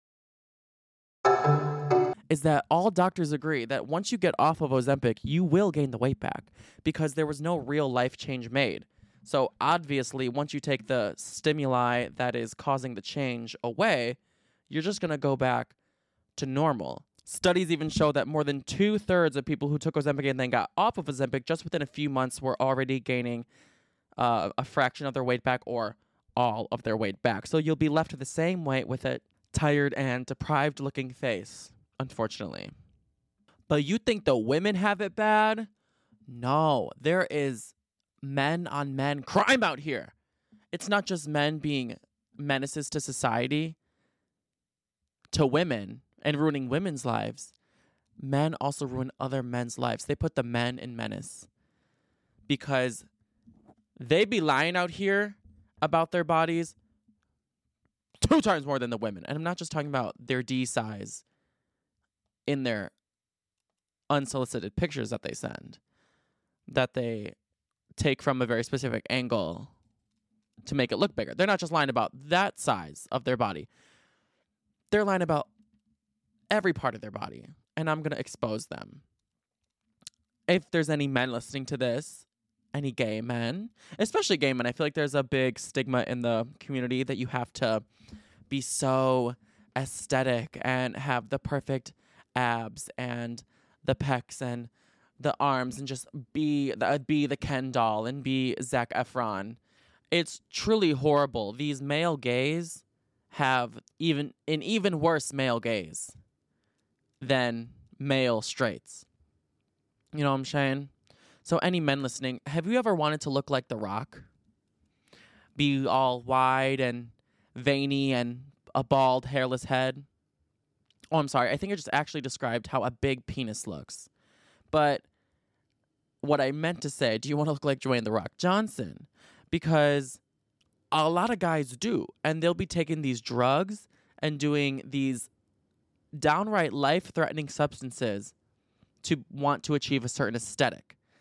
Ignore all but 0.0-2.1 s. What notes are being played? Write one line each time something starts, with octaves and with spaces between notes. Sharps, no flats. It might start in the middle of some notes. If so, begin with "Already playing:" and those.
G4 C5 E5 F#5 G#5 A5
D3
D4 F#4